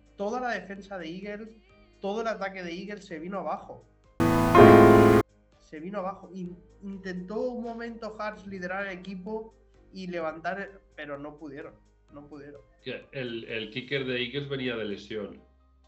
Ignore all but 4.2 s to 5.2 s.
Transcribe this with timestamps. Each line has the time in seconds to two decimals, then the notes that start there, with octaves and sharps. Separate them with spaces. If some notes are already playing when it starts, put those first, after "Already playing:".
Already playing: A2 E3 B3
4.55 A2 G#3 C4 F4